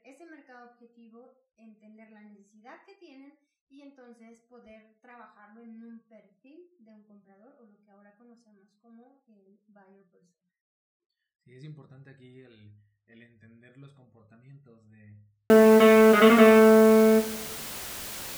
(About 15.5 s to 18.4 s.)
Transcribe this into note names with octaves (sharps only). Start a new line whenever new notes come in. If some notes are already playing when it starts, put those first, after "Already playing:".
Already playing: A3
A3
G#3
A3
A#3
A3